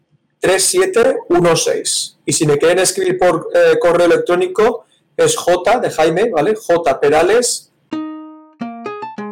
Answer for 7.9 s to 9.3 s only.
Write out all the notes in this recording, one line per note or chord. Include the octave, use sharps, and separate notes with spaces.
D#4
A#3
G#4
A5
G#3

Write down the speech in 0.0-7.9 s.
3716 y si me quieren escribir por eh, correo electrónico es J de Jaime, ¿vale? J Perales